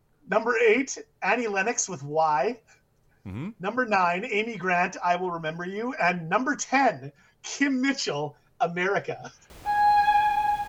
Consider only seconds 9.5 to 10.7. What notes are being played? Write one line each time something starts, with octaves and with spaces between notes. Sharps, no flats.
G#5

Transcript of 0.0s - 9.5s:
Number eight, Annie Lennox with "Why." Mhm. Number nine, Amy Grant, I Will Remember You. And number 10, Kim Mitchell, America.